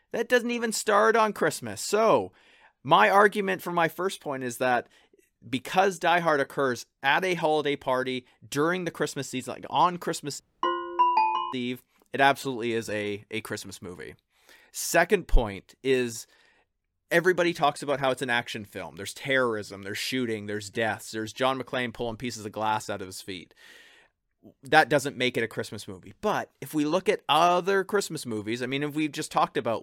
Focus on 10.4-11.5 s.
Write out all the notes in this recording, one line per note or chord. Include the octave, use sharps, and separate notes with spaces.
F4 C5 C6
B5
A5
C6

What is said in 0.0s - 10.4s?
That doesn't even start on Christmas. So, my argument for my first point is that because Die Hard occurs at a holiday party during the Christmas season, like on Christmas